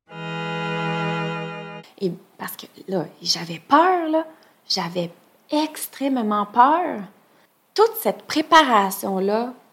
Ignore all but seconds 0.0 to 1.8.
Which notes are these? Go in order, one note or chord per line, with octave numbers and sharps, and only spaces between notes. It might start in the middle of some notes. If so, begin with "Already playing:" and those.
E3 G#3 G#4 B4 D#5 F6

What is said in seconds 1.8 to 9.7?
Et parce que là, j'avais peur, là. J'avais extrêmement peur. Toute cette préparation-là